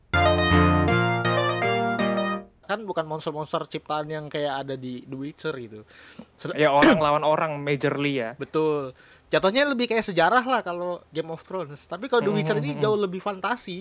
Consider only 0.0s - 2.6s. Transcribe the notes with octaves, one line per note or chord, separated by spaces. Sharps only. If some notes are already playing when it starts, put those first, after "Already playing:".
F2 D3 F3 F5
D#5
D#5
F2 D3 F3
A#2 F3 A#3 F5
A#2 F3 A#3 D#5
D5
D#5
A#2 G3 A#3 F5
A#2 G3 A#3 D#5
D#5